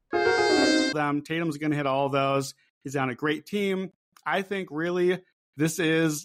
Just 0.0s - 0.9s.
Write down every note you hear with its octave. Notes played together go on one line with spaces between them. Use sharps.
F4 G#4 C5
F#4 A#4
F4 G#4
D#4 F#4
C#4
C4 D#4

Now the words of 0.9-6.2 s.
them. Tatum's going to hit all those. He's on a great team. I think really this is